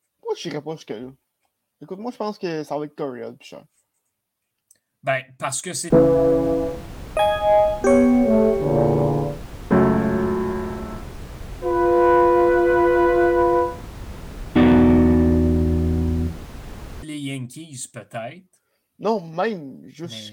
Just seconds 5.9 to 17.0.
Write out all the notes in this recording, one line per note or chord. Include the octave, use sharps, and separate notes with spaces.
C#3 E3
D#5 G#5
B3 G4 C#5
A3
E2 A#2 D3
C#2 F#2 F#3 A3
F4 B4
E2 B3 D#4 F#4 D5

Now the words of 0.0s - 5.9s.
moi, n'irai pas jusque-là. Écoute, moi, je pense que ça va être Correa le plus cher. Ben, parce que c'est